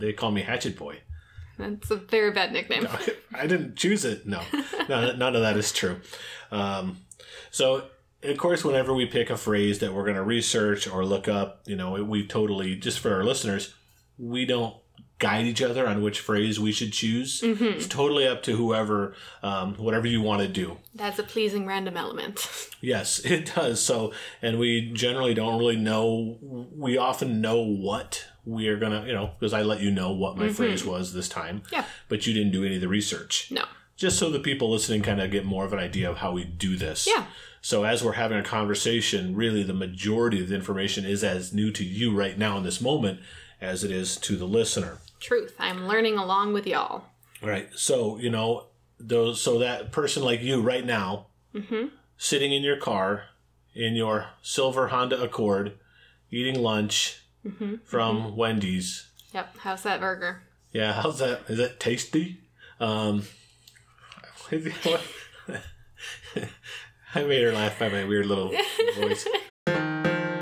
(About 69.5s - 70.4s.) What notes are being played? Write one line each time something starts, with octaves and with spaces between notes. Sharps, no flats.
F3
D#3
F3